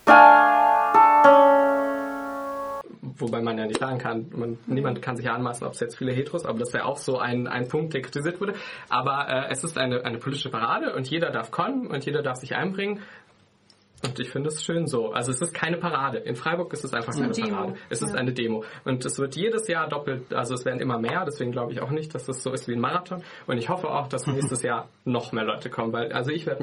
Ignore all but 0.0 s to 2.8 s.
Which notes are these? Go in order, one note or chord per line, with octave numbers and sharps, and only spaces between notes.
A3 D4 F5 G#5
A4
C#4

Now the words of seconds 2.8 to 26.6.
wobei man ja nicht sagen kann, man, niemand kann sich anmaßen, ob es jetzt viele Heteros, aber das wäre auch so ein, ein Punkt, der kritisiert wurde. Aber äh, es ist eine, eine politische Parade und jeder darf kommen und jeder darf sich einbringen. Und ich finde es schön so. Also es ist keine Parade. In Freiburg ist es einfach keine Eine Demo. Parade. Es ist Ja. eine Demo. Und es wird jedes Jahr doppelt, also es werden immer mehr, deswegen glaube ich auch nicht, dass das so ist wie ein Marathon. Und ich hoffe auch, dass nächstes Jahr noch mehr Leute kommen, weil also ich werde